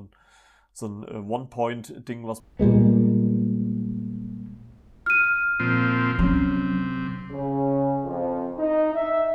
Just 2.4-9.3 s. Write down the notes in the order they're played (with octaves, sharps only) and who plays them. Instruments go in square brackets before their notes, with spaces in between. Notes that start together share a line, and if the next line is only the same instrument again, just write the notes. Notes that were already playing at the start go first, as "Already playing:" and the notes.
[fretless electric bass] A#2 G3 G#3 B3
[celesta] F6 D#7
[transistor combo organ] A#2 F3 C4
[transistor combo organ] C3 [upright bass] F#3 C#4
[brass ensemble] C#3
F2
D#4
E5